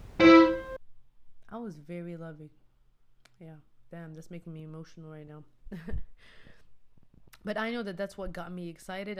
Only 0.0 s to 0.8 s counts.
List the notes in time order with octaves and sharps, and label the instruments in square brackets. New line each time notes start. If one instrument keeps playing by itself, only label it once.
[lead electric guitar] E4 [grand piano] C5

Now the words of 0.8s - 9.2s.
I was very loving. Yeah, damn, that's making me emotional right now. but I know that that's what got me excited.